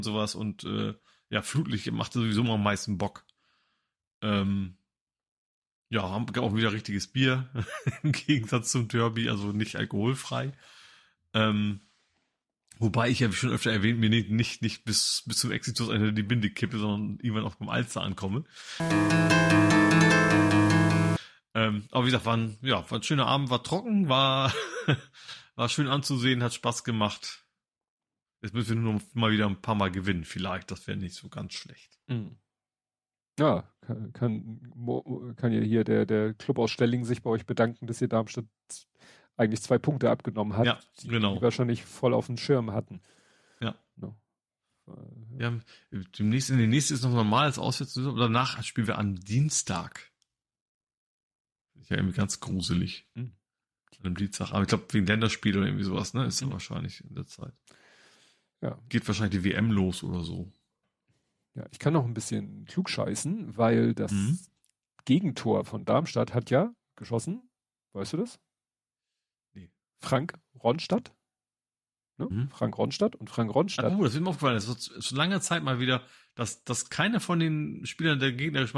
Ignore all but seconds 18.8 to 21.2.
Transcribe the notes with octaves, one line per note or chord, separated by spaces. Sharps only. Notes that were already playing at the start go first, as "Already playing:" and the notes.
Already playing: E3
G#2
E3
E3 C5
G#2
G#2 A4
E3
A4
E3 C5
G#2
G#2
E3
E3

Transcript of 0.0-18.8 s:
sowas und äh, ja, Flutlicht machte sowieso mal am meisten Bock. Ähm, ja, haben auch wieder richtiges Bier im Gegensatz zum Derby, also nicht alkoholfrei. Ähm, wobei ich ja schon öfter erwähnt, mir nicht, nicht, nicht bis, bis zum Exitus eine die Binde kippe, sondern irgendwann auch beim Alster ankomme.